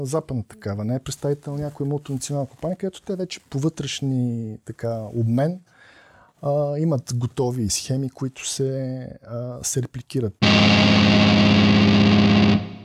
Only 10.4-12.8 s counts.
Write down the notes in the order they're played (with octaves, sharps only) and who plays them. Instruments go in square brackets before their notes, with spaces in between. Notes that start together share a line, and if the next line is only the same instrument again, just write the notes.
[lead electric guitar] F2 G#2